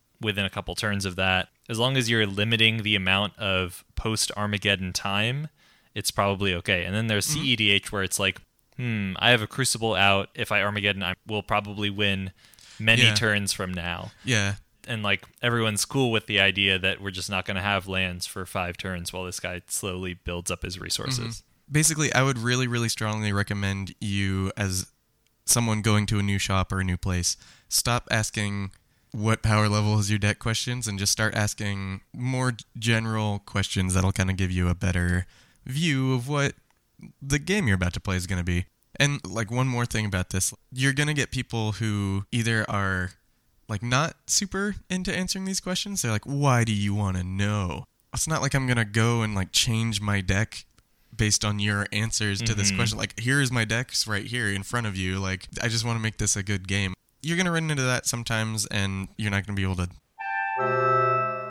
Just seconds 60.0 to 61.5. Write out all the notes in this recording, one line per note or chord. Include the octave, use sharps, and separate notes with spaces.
G5 A5
B2 G#3 G4 C5 E5 E6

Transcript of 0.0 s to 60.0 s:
within a couple turns of that, as long as you're limiting the amount of post Armageddon time, it's probably okay. And then there's mm-hmm. CEDH where it's like, hmm, I have a Crucible out. If I Armageddon, I will probably win many Yeah. turns from now. Yeah. And like everyone's cool with the idea that we're just not going to have lands for five turns while this guy slowly builds up his resources. basically i would really really strongly recommend you as someone going to a new shop or a new place stop asking what power level is your deck questions and just start asking more general questions that'll kind of give you a better view of what the game you're about to play is going to be and like one more thing about this you're going to get people who either are like not super into answering these questions they're like why do you want to know it's not like i'm going to go and like change my deck based on your answers to this Mhm. question. Like, here is my decks right here in front of you. Like, I just want to make this a good game. You're going to run into that sometimes, and you're not going to be able to